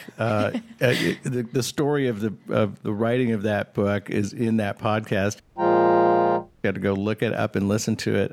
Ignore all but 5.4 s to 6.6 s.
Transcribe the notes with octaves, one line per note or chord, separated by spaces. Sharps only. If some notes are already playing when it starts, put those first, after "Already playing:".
A#2 F3 G#3 F4 G5 A#5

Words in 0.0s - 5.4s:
Uh, uh, the, the story of the of the writing of that book is in that podcast.